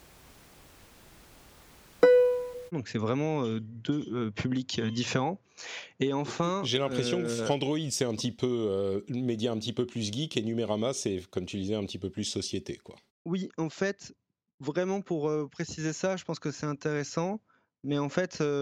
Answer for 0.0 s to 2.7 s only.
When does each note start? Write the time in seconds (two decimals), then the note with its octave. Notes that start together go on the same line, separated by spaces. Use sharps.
2.03 B4